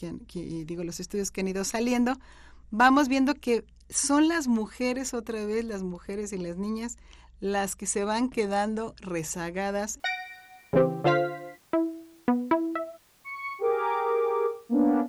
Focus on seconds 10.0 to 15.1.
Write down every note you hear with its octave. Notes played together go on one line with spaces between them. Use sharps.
F#5 A#6 D7
C#3 E3 C4 G4
D3 F4 C5 F5 B6
E4
B3
E4
E5
C#6 C#7
G4 G#4 A#4 D6
A#3 B3 C#4 D4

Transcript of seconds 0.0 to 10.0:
que, han, que, digo, los estudios que han ido saliendo, vamos viendo que son las mujeres otra vez, las mujeres y las niñas, las que se van quedando rezagadas